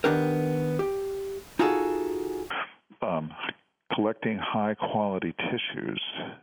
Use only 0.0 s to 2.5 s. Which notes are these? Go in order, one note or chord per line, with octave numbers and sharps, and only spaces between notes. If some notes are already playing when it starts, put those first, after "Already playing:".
D#3 A3 B3 D4 G4 A#4
G4
D#4 F4 F#4 G#4 A4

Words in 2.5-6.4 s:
um, collecting high quality tissues